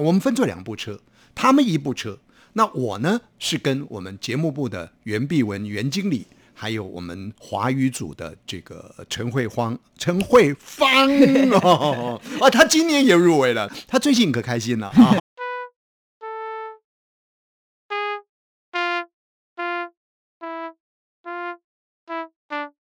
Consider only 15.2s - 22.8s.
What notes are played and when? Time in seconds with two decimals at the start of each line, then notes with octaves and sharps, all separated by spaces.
15.39 B4
16.23 A4
17.91 G#4
18.74 F4
19.58 F4
20.42 E4
21.26 F4
22.09 E4
22.51 D4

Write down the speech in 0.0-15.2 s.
我们分坐两部车，他们一部车。那我呢是跟我们节目部的袁碧文袁经理，还有我们华语组的这个陈慧芳陈慧芳哦， 啊，他今年也入围了，他最近可开心了